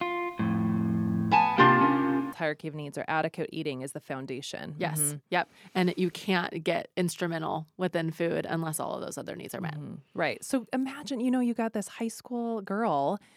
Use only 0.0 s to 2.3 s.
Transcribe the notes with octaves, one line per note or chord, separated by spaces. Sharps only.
F4
F2 A2
B3 G#5 A5
C3 A#3 D4 F4 G4
C#4 A#4 F5